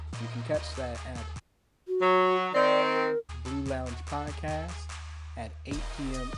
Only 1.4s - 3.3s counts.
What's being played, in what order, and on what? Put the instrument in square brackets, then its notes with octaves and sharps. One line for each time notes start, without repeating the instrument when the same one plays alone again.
[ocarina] F#4
[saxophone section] F#3
[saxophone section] D#3 C4 [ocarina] D5
[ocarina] A#4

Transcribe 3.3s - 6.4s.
Bleu Lounge Podcast at 8 p.m.